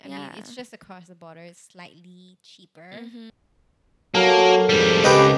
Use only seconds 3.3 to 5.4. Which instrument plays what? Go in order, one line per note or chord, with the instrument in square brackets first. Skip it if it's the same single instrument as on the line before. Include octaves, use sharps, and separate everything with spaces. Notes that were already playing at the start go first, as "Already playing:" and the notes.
[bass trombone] F#3 [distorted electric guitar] A#3 [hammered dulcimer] A4 A#4
[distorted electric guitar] F2 G3 [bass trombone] G#2
[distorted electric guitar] C#2 [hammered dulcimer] C3 [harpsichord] G4 B4 D#5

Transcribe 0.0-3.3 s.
I mean, it's just across the border. It's slightly cheaper, Mhm.